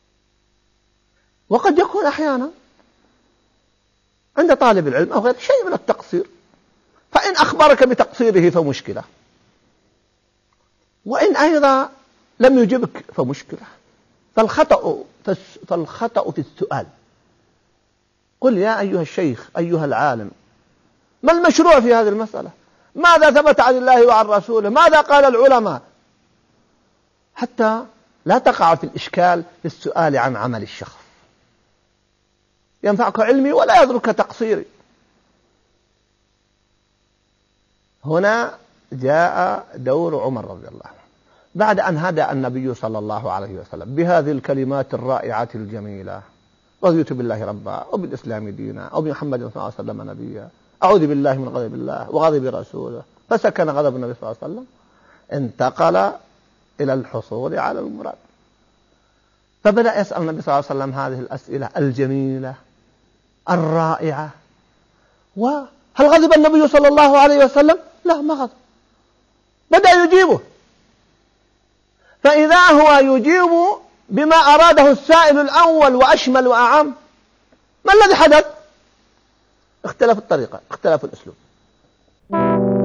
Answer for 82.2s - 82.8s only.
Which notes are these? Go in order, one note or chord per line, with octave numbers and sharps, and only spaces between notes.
B2 G3 E4